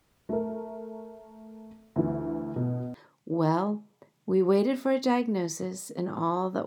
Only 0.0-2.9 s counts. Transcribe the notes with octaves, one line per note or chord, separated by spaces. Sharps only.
A3 A#4
D2 E3
B2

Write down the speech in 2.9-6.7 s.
well, we waited for a diagnosis and all that